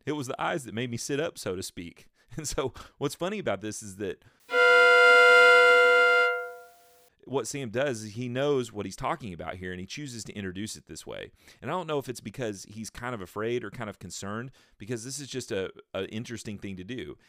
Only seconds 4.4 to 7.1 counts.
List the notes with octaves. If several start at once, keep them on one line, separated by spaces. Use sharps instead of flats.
B4 F5